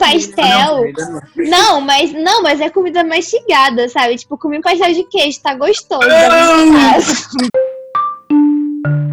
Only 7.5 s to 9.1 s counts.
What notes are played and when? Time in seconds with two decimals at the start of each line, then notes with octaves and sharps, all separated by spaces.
7.54 C5
7.95 D6
8.30 D4
8.85 D3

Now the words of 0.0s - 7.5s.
pastel. não. Não, mas não, mas é comida mastigada, sabe? Tipo, comi um pastel de queijo, tá gostoso.